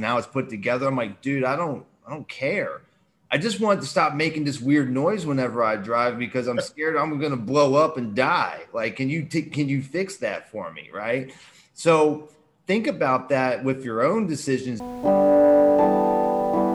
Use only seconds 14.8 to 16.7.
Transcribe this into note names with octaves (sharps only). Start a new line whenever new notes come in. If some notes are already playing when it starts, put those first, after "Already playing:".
Already playing: B3
D3 G3 B3
E3 G3 B3 A5
E3 G3 B3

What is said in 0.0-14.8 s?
how it's put together. I'm like, dude, I don't I don't care. I just want to stop making this weird noise whenever I drive because I'm scared I'm going to blow up and die. Like, can you t- can you fix that for me, right? So think about that with your own decisions